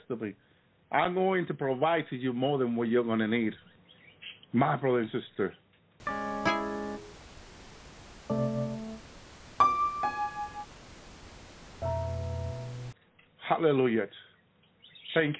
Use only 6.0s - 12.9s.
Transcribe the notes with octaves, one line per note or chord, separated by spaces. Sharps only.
G#3 C#4 D5
E4 G#4 G#5
C3 A3 D5
D6
G#5
F2 B2 A3 E5 A#5